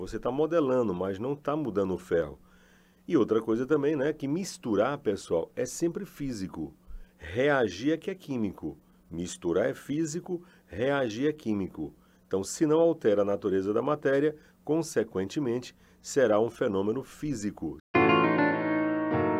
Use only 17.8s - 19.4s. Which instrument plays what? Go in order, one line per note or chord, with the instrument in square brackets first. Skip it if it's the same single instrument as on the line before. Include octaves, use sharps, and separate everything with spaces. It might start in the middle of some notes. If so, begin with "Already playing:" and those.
[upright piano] A2 E3 A3 C#4 F#4 [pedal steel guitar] F4
[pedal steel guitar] F4
D#4
D4
D#4
[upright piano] A2 F#3 A#3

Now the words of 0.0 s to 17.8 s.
Você está modelando, mas não está mudando o ferro. E outra coisa também, né? Que misturar, pessoal, é sempre físico. Reagir é que é químico. Misturar é físico, reagir é químico. Então, se não altera a natureza da matéria, consequentemente, será um fenômeno físico.